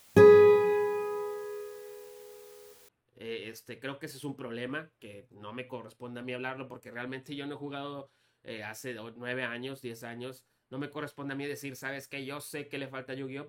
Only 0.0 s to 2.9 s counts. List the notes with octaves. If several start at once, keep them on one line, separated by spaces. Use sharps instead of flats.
G#4 B4